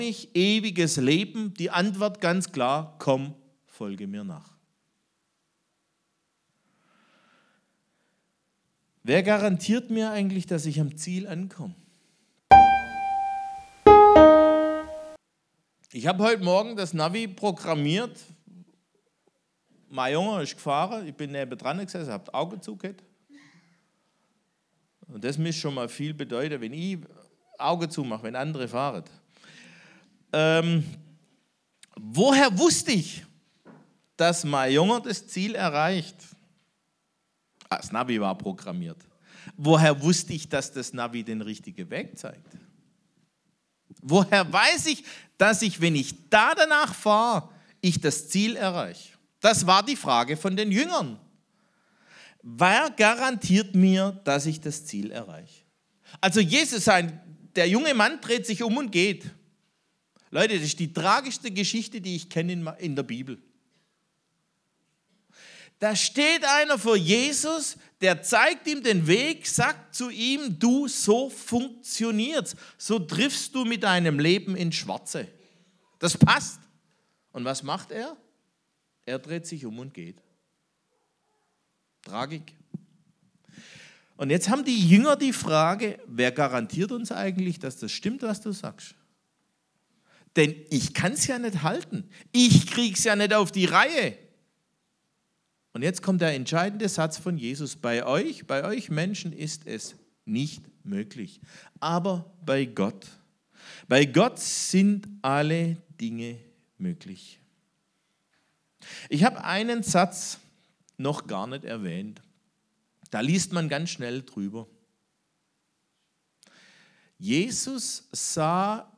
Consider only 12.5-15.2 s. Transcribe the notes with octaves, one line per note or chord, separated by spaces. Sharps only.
G5
G#4
D#4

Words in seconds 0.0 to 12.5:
ich ewiges Leben? Die Antwort ganz klar, komm, folge mir nach. Wer garantiert mir eigentlich, dass ich am Ziel ankomme?